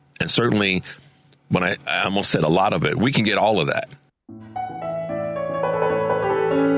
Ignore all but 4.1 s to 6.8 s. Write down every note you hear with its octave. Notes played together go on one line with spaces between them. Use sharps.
A2
F#5
E3
E5
A2 D5
C#5
E3 C#5
B4
A4
B4
A2 C#5
B4
G4
E3 A4
C#4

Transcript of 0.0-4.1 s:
and certainly when I, I almost said a lot of it, we can get all of that.